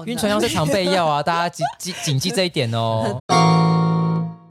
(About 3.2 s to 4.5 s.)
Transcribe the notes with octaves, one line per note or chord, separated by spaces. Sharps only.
A1 F#4 A#4 F5 D6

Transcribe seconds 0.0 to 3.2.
晕船药是常备药啊，大家谨谨谨记这一点哦。